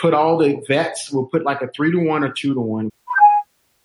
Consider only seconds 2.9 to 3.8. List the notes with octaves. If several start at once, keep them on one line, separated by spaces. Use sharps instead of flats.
B5
G6
G#5